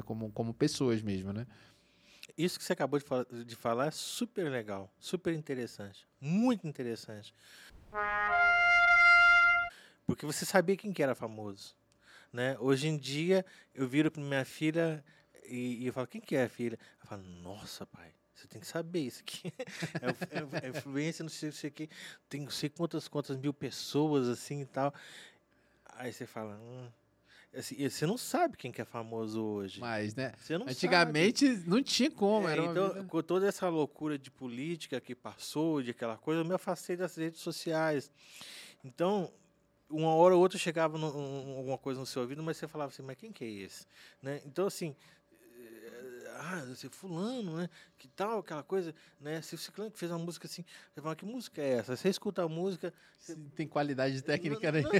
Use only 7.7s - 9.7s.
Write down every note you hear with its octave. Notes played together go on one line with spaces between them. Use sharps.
G#3
F5
F5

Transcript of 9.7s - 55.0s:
Porque você sabia quem que era famoso, né? Hoje em dia, eu viro para minha filha e, e eu falo, quem que é a filha? Ela fala, nossa, pai, você tem que saber isso aqui. É, é- é influência, não sei o que, tem não sei quantas, quantas mil pessoas, assim, e tal. Aí você fala, hum... Assim, você não sabe quem que é famoso hoje. Mas, né? Não sabe. Antigamente não tinha como, É, então, vida- com toda essa loucura de política que passou, de aquela coisa, eu me afastei das redes sociais. Então, uma hora ou outra chegava no- um- alguma coisa no seu ouvido, mas você falava assim, mas quem que é esse? Né? Então, assim, ah, esse fulano, né? Que tal, aquela coisa, né? Se o ciclano que fez uma música assim, você fala, que música é essa? Você escuta a música, Se tem qualidade técnica, não, né?